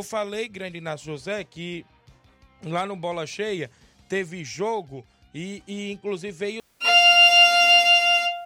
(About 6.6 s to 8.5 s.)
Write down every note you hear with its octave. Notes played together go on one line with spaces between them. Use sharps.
F5 F6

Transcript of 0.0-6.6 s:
falei, grande Inácio José, que lá no Bola Cheia teve jogo e, e, inclusive veio